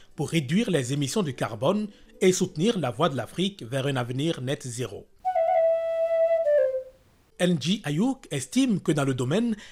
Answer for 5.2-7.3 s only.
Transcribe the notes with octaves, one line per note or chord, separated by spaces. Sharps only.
F#5
E5
F#5
E5
D5
C5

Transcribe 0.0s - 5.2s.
pour réduire les émissions de carbone et soutenir la voie de l'Afrique vers un avenir net zéro.